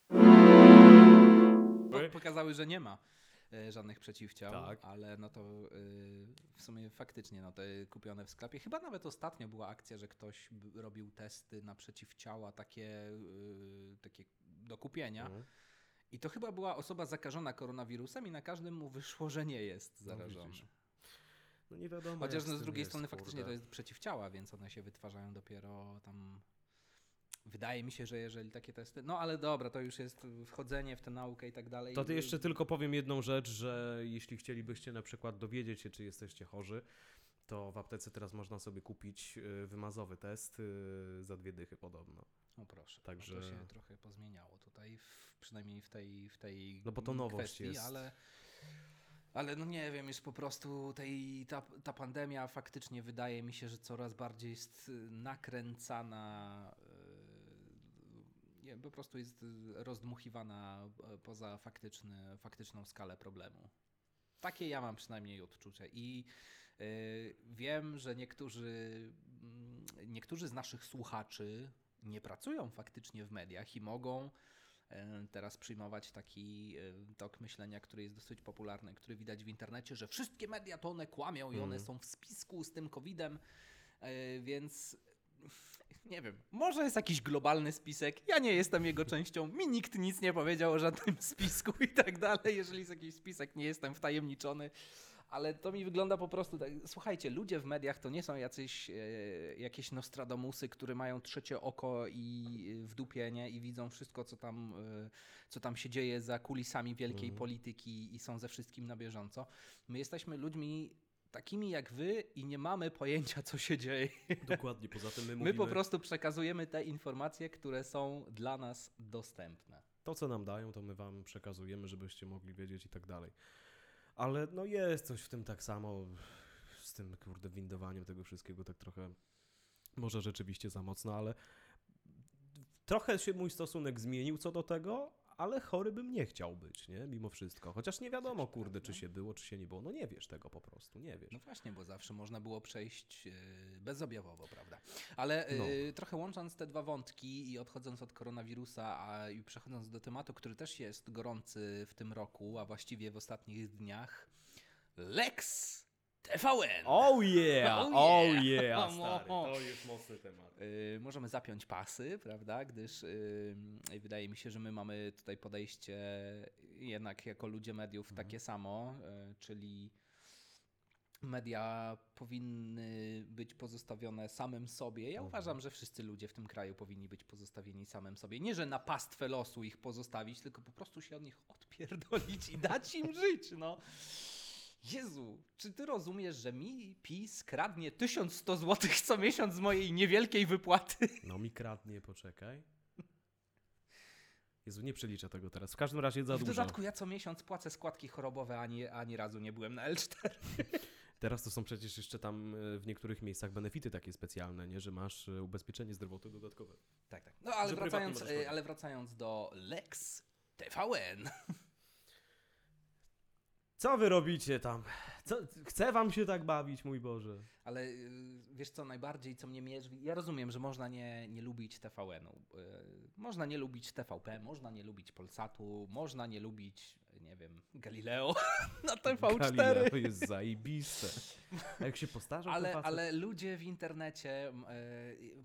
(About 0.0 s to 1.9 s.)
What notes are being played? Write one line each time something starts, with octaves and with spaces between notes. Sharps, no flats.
F#3 A3 B3 E4 F4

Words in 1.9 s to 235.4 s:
Znaczy, po- pokazały, że nie ma e, żadnych przeciwciał, Tak. ale no to e, w sumie faktycznie no te kupione w sklepie. Chyba nawet ostatnio była akcja, że ktoś robił testy na przeciwciała takie, e, takie do kupienia. Mhm. I to chyba była osoba zakażona koronawirusem i na każdym mu wyszło, że nie jest No, zarażony. widzisz. No nie wiadomo. Chociaż no, z drugiej jest, strony faktycznie kurde. to jest przeciwciała, więc one się wytwarzają dopiero tam. Wydaje mi się, że jeżeli takie testy. No ale dobra, to już jest wchodzenie w tę naukę i tak dalej. To ty jeszcze tylko powiem jedną rzecz, że jeśli chcielibyście na przykład dowiedzieć się, czy jesteście chorzy, to w aptece teraz można sobie kupić y, wymazowy test y, za dwie dychy podobno. O proszę. Także- No to się trochę pozmieniało tutaj, w, przynajmniej w tej, w tej No bo to nowość kwestii, jest. ale. Ale no nie wiem, już po prostu tej, ta, ta pandemia faktycznie wydaje mi się, że coraz bardziej jest y, nakręcana, y, nie, po prostu jest rozdmuchiwana y, poza faktyczny, faktyczną skalę problemu. Takie ja mam przynajmniej odczucie. I wiem, że niektórzy, mm, niektórzy z naszych słuchaczy nie pracują faktycznie w mediach i mogą e, teraz przyjmować taki e, tok myślenia, który jest dosyć popularny, który widać w internecie, że wszystkie media to one kłamią i one są w spisku z tym COVID-em, e, więc nie wiem, może jest jakiś globalny spisek, ja nie jestem jego częścią, mi nikt nic nie powiedział o żadnym spisku i tak dalej, jeżeli jest jakiś spisek, nie jestem wtajemniczony, ale to mi wygląda po prostu tak, słuchajcie, ludzie w mediach to nie są jacyś, e, jakieś Nostradamusy, które mają trzecie oko i w dupie, nie, i widzą wszystko, co tam, e, co tam się dzieje za kulisami wielkiej polityki i są ze wszystkim na bieżąco. My jesteśmy ludźmi takimi jak wy i nie mamy pojęcia, co się dzieje. Dokładnie, poza tym my My mówimy po prostu przekazujemy te informacje, które są dla nas dostępne. to, co nam dają, to my wam przekazujemy, żebyście mogli wiedzieć i tak dalej. Ale no jest coś w tym tak samo, z tym kurde windowaniem tego wszystkiego tak trochę, może rzeczywiście za mocno, ale trochę się mój stosunek zmienił co do tego, ale chory bym nie chciał być, nie? Mimo wszystko. Chociaż nie wiadomo, kurde, czy się było, czy się nie było. No nie wiesz tego po prostu, nie wiesz. No właśnie, bo zawsze można było przejść e, bezobjawowo, prawda? Ale e, No. trochę łącząc te dwa wątki i odchodząc od koronawirusa, a i przechodząc do tematu, który też jest gorący w tym roku, a właściwie w ostatnich dniach, Lex TVN! Oh yeah! Oh Oh yeah! stary. To jest mocny temat. Y, możemy zapiąć pasy, prawda? Gdyż y, wydaje mi się, że my mamy tutaj podejście jednak jako ludzie mediów takie samo, y, czyli media powinny być pozostawione samym sobie. Ja uważam, że wszyscy ludzie w tym kraju powinni być pozostawieni samym sobie. Nie, że na pastwę losu ich pozostawić, tylko po prostu się od nich odpierdolić i dać im żyć, no. Jezu, czy ty rozumiesz, że mi PiS kradnie 1100 zł co miesiąc z mojej niewielkiej wypłaty? No mi kradnie, poczekaj. Jezu, nie przeliczę tego teraz. W każdym razie za W dużo. dodatku ja co miesiąc płacę składki chorobowe, a ani, ani razu nie byłem na L4. Teraz to są przecież jeszcze tam e, w niektórych miejscach benefity takie specjalne, nie? Że masz e, ubezpieczenie zdrowotne dodatkowe. Tak, tak. No ale Że wracając, e, ale wracając do Lex TVN. Co wy robicie tam? Co, chce wam się tak bawić, mój Boże. Ale y, wiesz co, najbardziej co mnie mierzy, ja rozumiem, że można nie, nie lubić TVN-u, y, można nie lubić TVP, można nie lubić Polsatu, można nie lubić, nie wiem, Galileo na TV4. Galileo jest zajebiste. A jak się postarzał, to Ale, facet... ale ludzie w internecie y,